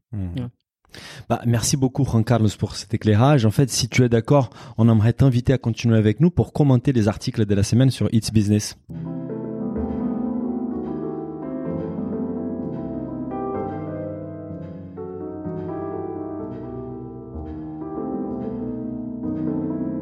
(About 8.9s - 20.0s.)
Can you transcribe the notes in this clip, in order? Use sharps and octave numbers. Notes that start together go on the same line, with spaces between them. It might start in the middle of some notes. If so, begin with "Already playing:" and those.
Already playing: E2 C3 E3
C4 E4
A3
A3
G3 B3
D#2 D#3 A3 C4
G3 B3
A3 C4
F#4
C4 E4
D#2 D#3 D#4 F#4
E4 G4
F#4 A4
C4 E4
F#2 E3 A3 C4
A3
G3 B3
A3 C4
C4 E4
C2 C3 E3 D#4 F#4
C4 E4
B3 D#4
C4 E4
G4 B4
G2 D#3 A4 C5
C5 E5
B4 D#5
F#2 E3
F#4 A4
D#4 F#4
G2 E3 D#4 F#4
E4 G4
F#4 A4
D#4 F#4
C2 B2 F#4 A4
E4 G4
D#2 D#3
E4 G4
A3 C4
G3 B3
C2 B2 A3
A3
B3 D#4
F#2 D#3 B3 D#4
A3 C4
C4 E4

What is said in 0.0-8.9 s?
Mmh. Bah, merci beaucoup, Juan Carlos, pour cet éclairage. En fait, si tu es d'accord, on aimerait t'inviter à continuer avec nous pour commenter les articles de la semaine sur It's Business.